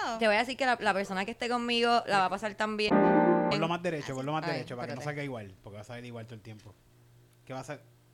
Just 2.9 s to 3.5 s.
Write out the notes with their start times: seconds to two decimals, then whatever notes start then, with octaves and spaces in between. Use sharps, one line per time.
2.91 F3 G#3 A#3 D4 G4
3.02 F4
3.14 D#4
3.26 F4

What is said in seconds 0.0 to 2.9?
Te voy a decir que la, la persona que esté conmigo la va a pasar tan bien.